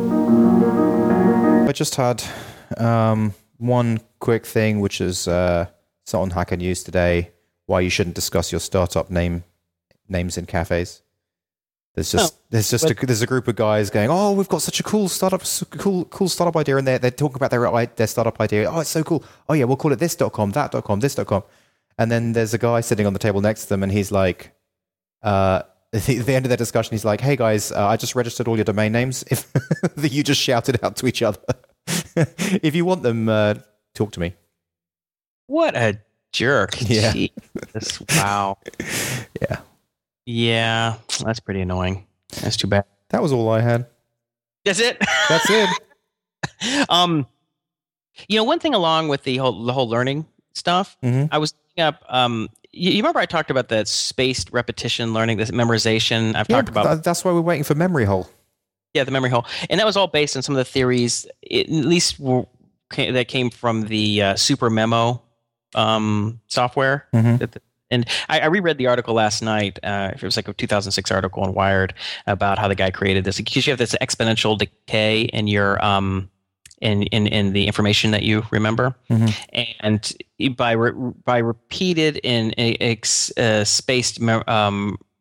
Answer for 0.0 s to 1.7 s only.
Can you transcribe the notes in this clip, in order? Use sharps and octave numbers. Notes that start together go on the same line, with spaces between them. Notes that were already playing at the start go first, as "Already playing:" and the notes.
Already playing: A#2 F#3 A#3
D#4
A#2
F#3
A#3
D#4
A#2
F#3
A#3
D#4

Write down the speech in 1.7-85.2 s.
I just had um, one quick thing, which is uh, it's on Hacker News today. Why you shouldn't discuss your startup name names in cafes. There's just Oh, there's just a, there's a group of guys going, oh, we've got such a cool startup, cool cool startup idea, and they're they're talking about their their startup idea. Oh, it's so cool. Oh yeah, we'll call it this.com, that.com, this.com. And then there's a guy sitting on the table next to them, and he's like, uh, at the at the end of their discussion, he's like, "Hey guys, uh, I just registered all your domain names. If that you just shouted out to each other, if you want them, uh, talk to me." What a jerk. Yeah. Wow. Yeah, Yeah, that's pretty annoying. That's too bad. that was all I had. That's it. That's it. um, you know, one thing along with the whole the whole learning stuff, Mhm. I was up. Um, you, you remember I talked about the spaced repetition learning, this memorization. I've Yeah, talked about that's why we're waiting for memory hole. yeah the memory hole, and that was all based on some of the theories, at least were, that came from the uh, SuperMemo um, software. Mhm. That the- and I, I reread the article last night. Uh, it was like a 2006 article on Wired about how the guy created this because you have this exponential decay in your um, in, in in the information that you remember, Mhm. and by re- by repeated and ex, uh, spaced um,